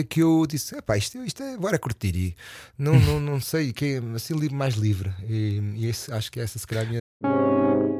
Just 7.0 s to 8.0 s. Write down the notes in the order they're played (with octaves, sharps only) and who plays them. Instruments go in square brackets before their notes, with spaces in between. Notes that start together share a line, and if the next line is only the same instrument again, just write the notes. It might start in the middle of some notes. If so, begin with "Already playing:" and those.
[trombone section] G#2 C3 [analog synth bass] C#4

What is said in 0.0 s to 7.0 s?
que eu disse: isto, isto é, bora curtir. E não, não, não sei, que é assim mais livre. E, e esse, acho que essa, se calhar, a minha.